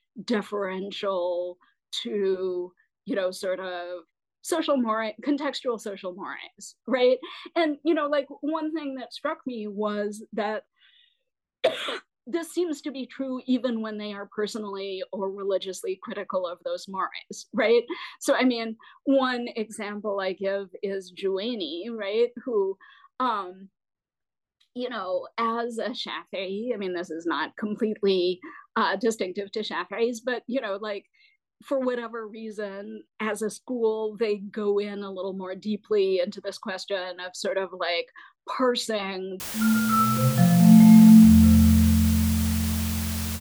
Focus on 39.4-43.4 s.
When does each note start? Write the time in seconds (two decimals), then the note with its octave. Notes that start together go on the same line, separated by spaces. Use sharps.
39.54 A3
39.61 F6
39.75 B2
39.89 E6
39.97 B2
40.17 C3
40.38 F3
40.60 A3
40.81 A3
41.02 A3
41.22 E2
41.44 C3